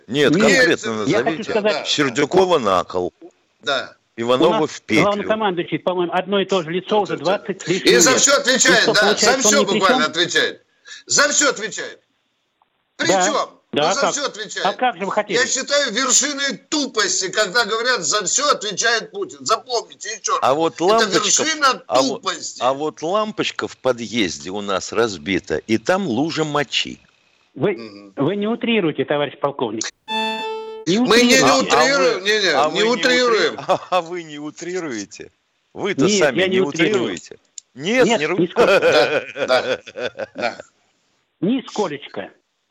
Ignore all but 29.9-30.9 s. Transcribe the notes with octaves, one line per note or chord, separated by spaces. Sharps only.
A3 A5
A4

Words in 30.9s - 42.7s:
Не Мы не, не утрируем, а не, не, а не утрируем. Не а вы не утрируете. Вы-то сами не, не утрируете. Нет, Нет, не ру... да, да, да. Нисколечко.